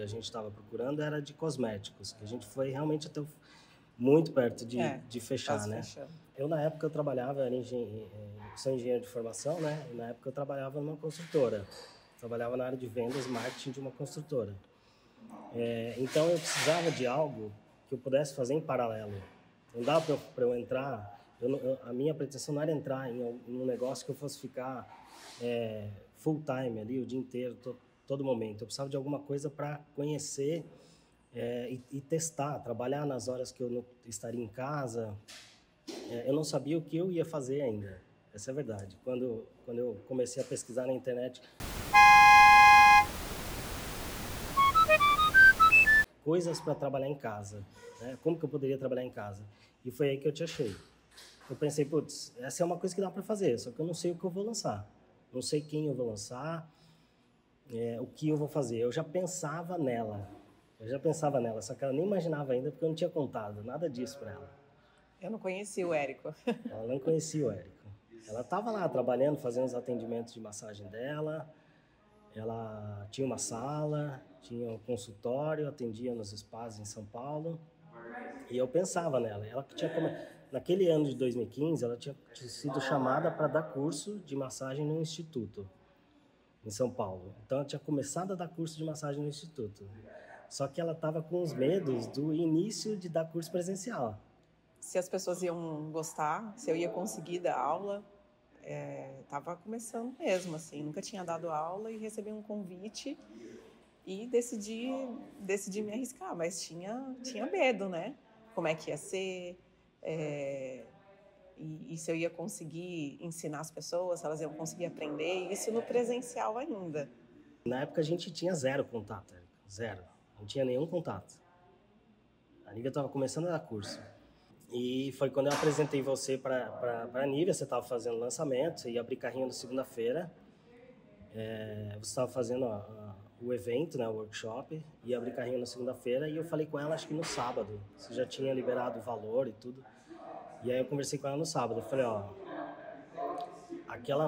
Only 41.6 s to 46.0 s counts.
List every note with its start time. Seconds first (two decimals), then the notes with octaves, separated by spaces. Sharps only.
41.94 G#5 C6
44.57 C#6
44.75 E6
44.88 D#5
45.00 D6
45.17 D#6
45.34 G6
45.60 E6
45.72 E7
45.86 A6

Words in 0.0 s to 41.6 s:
a gente estava procurando era de cosméticos, que a gente foi realmente até muito perto de, é, de fechar, né? Fechando. Eu na época eu trabalhava, era engen... Sou engenheiro de formação, né? E na época eu trabalhava numa construtora. Trabalhava na área de vendas, marketing de uma construtora. É, então eu precisava de algo que eu pudesse fazer em paralelo. Não dava para eu entrar. Eu, eu, a minha pretensão não era entrar em, em um negócio que eu fosse ficar é, full time ali, o dia inteiro, to, todo momento. Eu precisava de alguma coisa para conhecer é, e, e, testar, trabalhar nas horas que eu não estaria em casa. É, eu não sabia o que eu ia fazer ainda. Essa é a verdade. Quando, quando eu comecei a pesquisar na internet